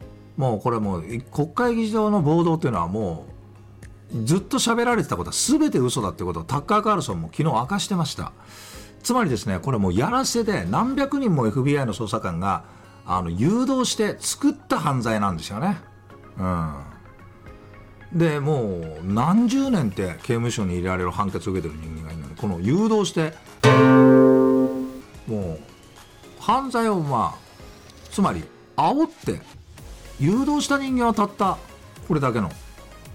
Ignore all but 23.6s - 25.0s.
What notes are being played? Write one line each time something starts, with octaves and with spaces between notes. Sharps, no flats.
C3 A3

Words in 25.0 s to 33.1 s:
もう犯罪をまあつまり煽って誘導した人間はたったこれだけの